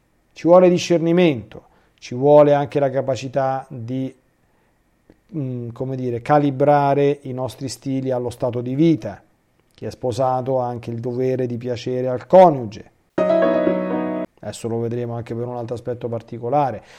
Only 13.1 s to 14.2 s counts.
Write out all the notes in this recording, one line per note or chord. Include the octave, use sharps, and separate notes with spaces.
F#3 D#5
E4 E5
B3 D#4 C#5
D#5
F#3
B3 D#4